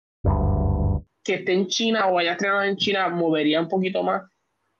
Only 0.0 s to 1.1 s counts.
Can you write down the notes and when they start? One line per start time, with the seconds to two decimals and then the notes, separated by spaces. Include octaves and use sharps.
0.25 F#1 D2 G2